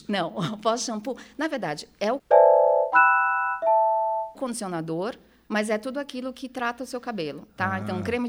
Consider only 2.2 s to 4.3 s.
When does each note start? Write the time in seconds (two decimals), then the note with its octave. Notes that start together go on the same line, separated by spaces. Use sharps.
2.31 B4 C5 D5 E5 G#5 A5
2.92 G5 B5 E6 F#6 E7
3.62 E5 A5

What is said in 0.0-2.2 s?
Não, o pós-shampoo, na verdade, é o